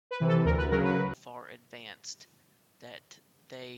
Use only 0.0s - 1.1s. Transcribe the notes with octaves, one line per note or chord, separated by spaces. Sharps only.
B4
C3 E3
A4
D2 A#4
B4
C#3 F#3 A#4
B4